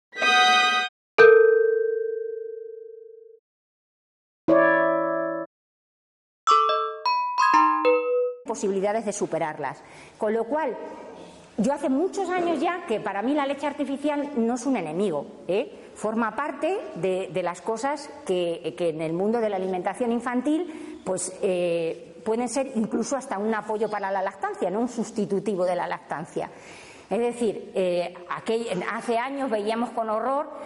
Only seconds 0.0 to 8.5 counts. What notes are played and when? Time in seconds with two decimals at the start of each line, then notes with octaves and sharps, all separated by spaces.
0.19 F#5 D#6 G6 B6
1.18 A4 A#4 G6
4.48 E4 C#5 D5
6.47 A4 C#6 D6 E6
6.69 D#5
7.06 B5
7.38 B5 C6 D#6 G#6
7.54 D#4 A#5 C6
7.85 B4